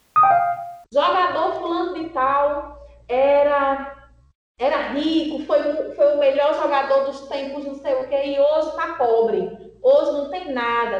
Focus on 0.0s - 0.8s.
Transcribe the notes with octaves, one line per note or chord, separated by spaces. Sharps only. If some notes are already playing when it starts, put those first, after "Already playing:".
D#6
G5
F5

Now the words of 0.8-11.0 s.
jogador fulano de tal era era rico, foi, foi o melhor jogador dos tempos, não sei o quê, e hoje está pobre. Hoje não tem nada,